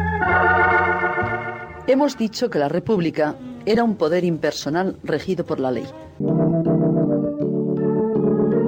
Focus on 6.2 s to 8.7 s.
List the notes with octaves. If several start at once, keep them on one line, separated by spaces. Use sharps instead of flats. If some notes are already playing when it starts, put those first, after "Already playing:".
Already playing: D3 G3 A#3
E3 E4
D3 E3 G3 A#3 E4
D4
D3 F#3 A3
A3 A4
D3 F#3 G#3 A3 G#4
A#3 A#4